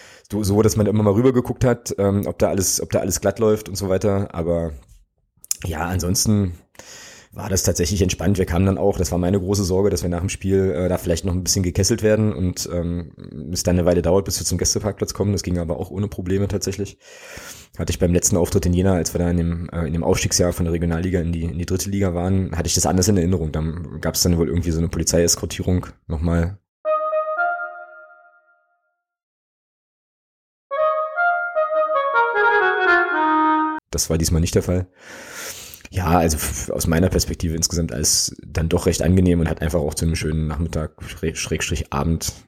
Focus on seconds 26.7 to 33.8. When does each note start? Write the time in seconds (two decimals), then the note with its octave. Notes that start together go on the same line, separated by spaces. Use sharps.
26.86 D#5
27.12 D#5
27.38 F5
30.72 C#5
30.78 D#5
31.17 F5
31.56 D#5
31.75 D#5
31.95 C#5
32.15 A#4
32.35 G#4
32.43 A#4
32.50 G#4
32.61 F#4
32.79 F#4
32.87 F4
33.14 D#4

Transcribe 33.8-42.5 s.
Das war diesmal nicht der Fall. Ja, also aus meiner Perspektive insgesamt alles dann doch recht angenehm und hat einfach auch zu einem schönen Nachmittag, Schrägstrich Abend